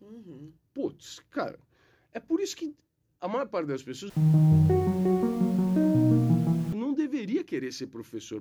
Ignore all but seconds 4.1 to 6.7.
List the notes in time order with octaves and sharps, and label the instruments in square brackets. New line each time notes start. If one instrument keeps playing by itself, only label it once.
[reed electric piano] D#3
D#3
F#2
F#4
F#3
F#4
A#3
F#3
F#3
D#4
B2
A#3
E3
E3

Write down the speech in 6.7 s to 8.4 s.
não deveria querer ser professor,